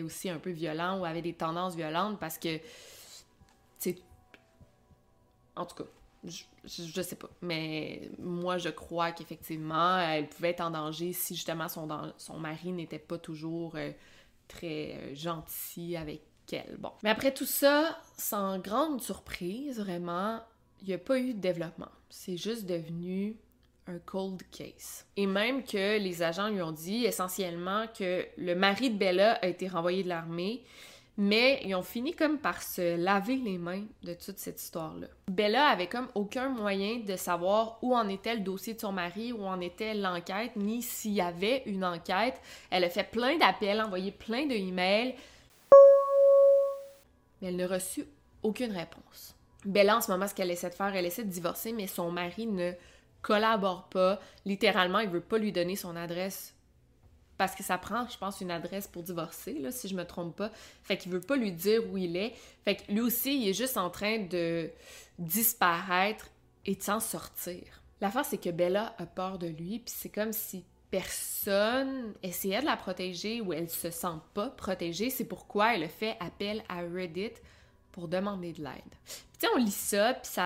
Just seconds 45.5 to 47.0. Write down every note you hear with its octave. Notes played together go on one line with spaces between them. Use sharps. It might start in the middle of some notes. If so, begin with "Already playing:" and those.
C#5